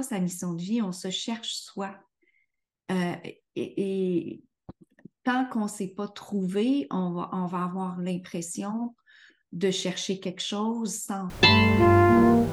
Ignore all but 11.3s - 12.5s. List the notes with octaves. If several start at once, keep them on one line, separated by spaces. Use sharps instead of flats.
G2 G3 A3 A5 B5 C6
G2 F4
G#2 E3 G3 A#3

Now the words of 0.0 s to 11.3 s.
sa mission de vie, on se cherche soi. Euh, et, tant qu'on s'est pas trouvé, on va avoir l'impression de chercher quelque chose sans